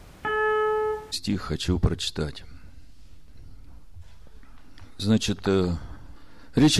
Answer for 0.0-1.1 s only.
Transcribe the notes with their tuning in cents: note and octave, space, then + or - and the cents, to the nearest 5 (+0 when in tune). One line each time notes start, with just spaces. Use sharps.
A4 -40